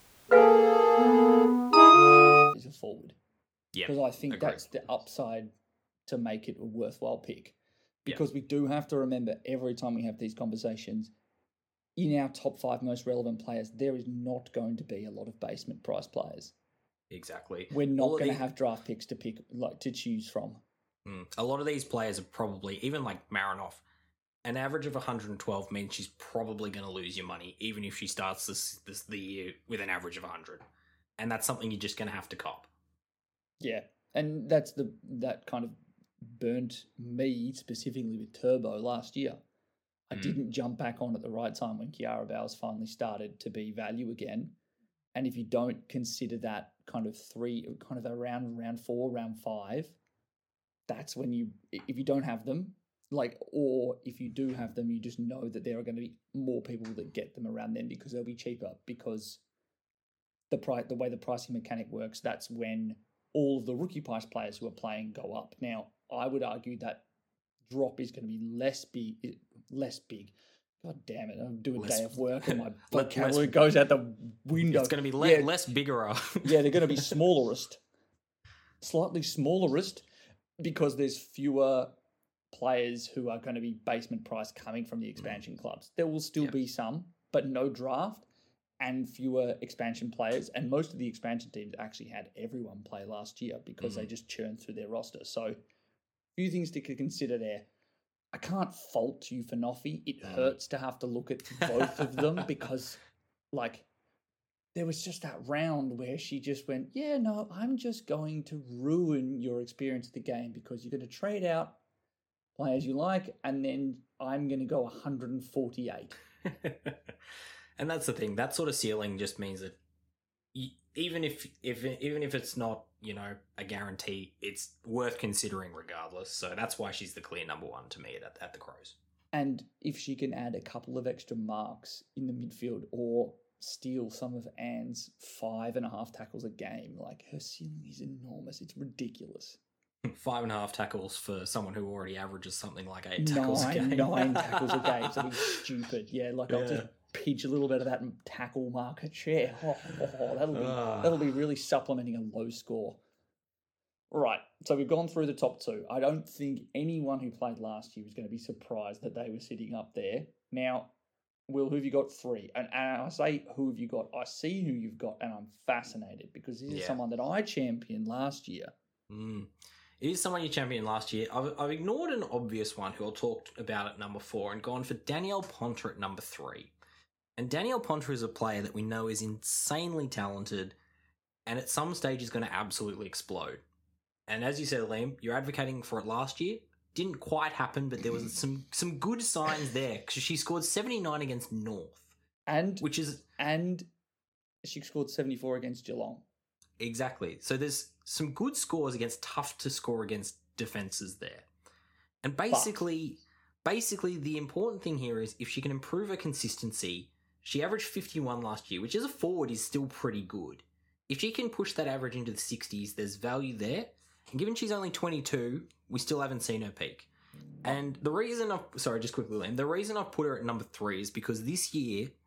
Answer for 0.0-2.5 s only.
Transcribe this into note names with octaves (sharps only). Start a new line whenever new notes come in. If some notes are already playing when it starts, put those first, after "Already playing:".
A#3 G#4 A4 B4 F5 G#5
B3
D#4 E4 G#4 A#5 D#6
D3 F4